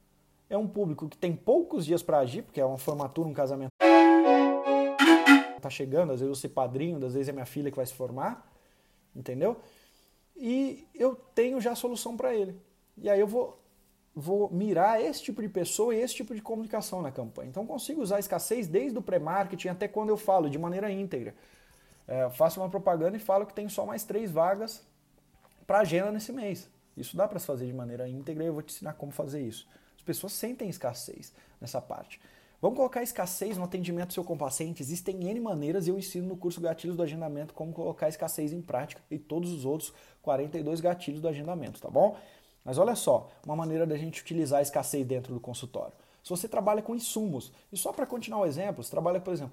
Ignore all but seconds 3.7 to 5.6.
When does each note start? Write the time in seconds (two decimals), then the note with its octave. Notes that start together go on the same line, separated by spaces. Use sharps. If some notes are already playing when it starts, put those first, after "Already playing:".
3.81 E4 F#4 C#5 E5 G#5
4.23 C#4 F#4 B4
4.64 C#4 G#4 C#5 G#5
4.99 C#4
5.05 E4 F#4 B4 E5 G#5
5.27 C#4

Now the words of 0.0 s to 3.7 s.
é um público que tem poucos dias para agir, porque é uma formatura, um casamento